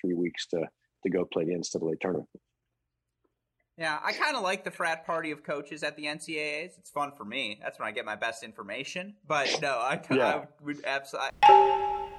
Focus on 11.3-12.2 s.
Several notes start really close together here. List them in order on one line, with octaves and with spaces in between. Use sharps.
G#5 A5 G4